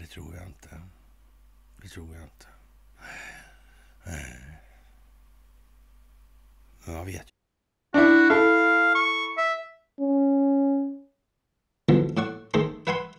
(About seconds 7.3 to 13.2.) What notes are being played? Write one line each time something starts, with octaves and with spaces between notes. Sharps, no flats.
D4 E4 F#4
E4 A4 F5
C#6
E5
C#4
D2 B2 D3 E3 F3
A2 D5 F#5 C#6
D#3 A3 G#4 A4 C5
B4 E5 F#5 G#5 B5 C6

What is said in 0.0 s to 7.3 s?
det tror jag inte. Det tror jag inte. Nej. Jag vet